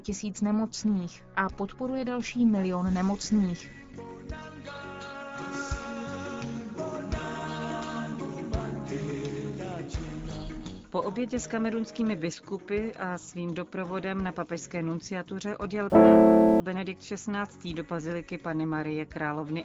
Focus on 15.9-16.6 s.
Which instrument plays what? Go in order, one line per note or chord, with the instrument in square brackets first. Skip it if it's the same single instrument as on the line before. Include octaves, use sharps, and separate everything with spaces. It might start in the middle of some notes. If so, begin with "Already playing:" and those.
[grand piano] F#3 A3 C4 E4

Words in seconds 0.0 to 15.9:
tisíc nemocných a podporuje další milion nemocných. Po obědě s kamerunskými biskupy a svým doprovodem na papežské nunciatuře odjel